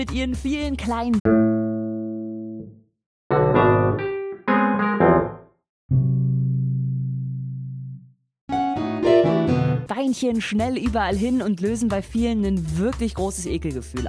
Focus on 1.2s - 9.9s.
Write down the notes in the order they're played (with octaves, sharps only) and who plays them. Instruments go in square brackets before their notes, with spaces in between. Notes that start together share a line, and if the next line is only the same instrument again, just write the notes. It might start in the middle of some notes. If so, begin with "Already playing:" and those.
[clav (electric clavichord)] A2
B1 D3 F#4
G#1 B2 D4 E5 A#5
G4
G#3 B3 C4 G#4 C#5 G#5
G#3 A#4
A1 E2 F3 C4
[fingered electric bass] C3 F#3
[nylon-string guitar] C#4 F#5
A2 D#4 F#4
F4 G4 A#4 C#5 D5 E5
E3 A3 D4 E4 F#4 G4
F2 B2 D3 B3